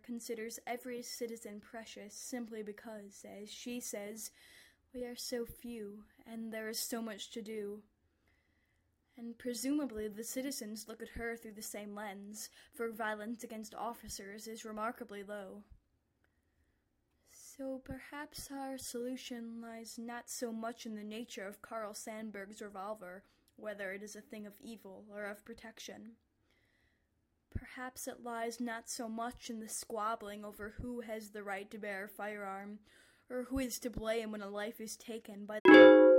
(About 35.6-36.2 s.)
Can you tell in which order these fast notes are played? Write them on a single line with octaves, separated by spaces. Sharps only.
F#4 D#4 G#4 C5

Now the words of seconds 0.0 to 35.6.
considers every citizen precious simply because, as she says, we are so few and there is so much to do. And presumably the citizens look at her through the same lens, for violence against officers is remarkably low. So perhaps our solution lies not so much in the nature of Carl Sandburg's revolver, whether it is a thing of evil or of protection. Perhaps it lies not so much in the squabbling over who has the right to bear a firearm, or who is to blame when a life is taken by